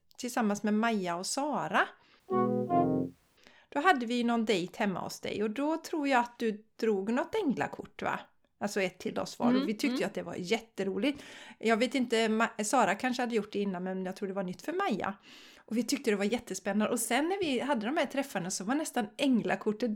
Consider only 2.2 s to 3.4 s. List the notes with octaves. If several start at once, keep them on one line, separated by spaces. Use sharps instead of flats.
B2 G#3 B3 F#4
F2 C3 D#3 F4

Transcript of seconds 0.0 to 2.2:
tillsammans med Maja och Sara.